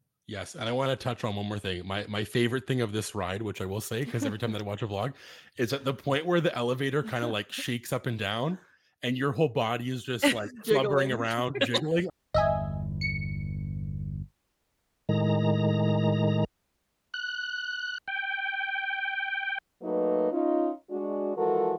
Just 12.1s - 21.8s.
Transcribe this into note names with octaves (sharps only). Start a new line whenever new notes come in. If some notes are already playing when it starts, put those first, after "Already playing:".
G1 E2 D#5 E5 G#5
C#7
A2 D#3 G#3 A#5
F#6
G5
F#3 A3 A#3 D#4 B4
C#4 D#4 F4
G#3 D4 F#4
E3 F3 G#3 F#4 A4 A#4